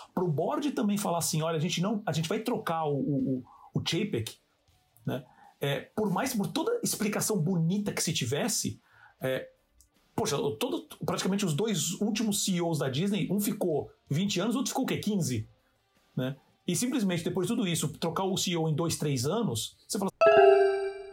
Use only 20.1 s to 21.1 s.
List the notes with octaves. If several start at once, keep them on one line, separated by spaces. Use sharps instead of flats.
E5
G#4
F5
G4